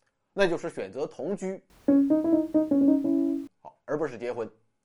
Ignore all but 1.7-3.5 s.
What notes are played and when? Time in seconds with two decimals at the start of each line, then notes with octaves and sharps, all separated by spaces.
1.88 C#4
2.10 D#4
2.24 E4
2.32 D#4
2.54 D#4
2.71 C#4
2.81 C#4
2.88 D#4
3.04 C#4 E4